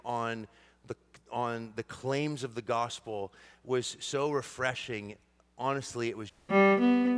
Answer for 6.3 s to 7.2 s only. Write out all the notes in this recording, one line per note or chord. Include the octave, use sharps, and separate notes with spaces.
G3
B3